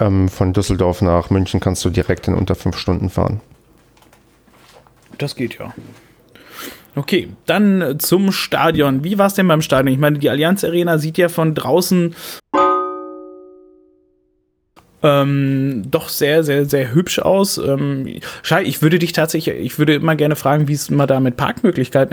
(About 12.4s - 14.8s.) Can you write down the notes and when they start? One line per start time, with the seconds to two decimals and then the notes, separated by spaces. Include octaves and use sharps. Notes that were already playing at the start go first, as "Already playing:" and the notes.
12.54 D#4 F#4 C#5 F#5 G#5 D#6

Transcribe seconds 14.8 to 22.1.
ähm, doch sehr, sehr, sehr hübsch aus. Ähm, ich würde dich tatsächlich, ich würde immer gerne fragen, wie es immer da mit Parkmöglichkeiten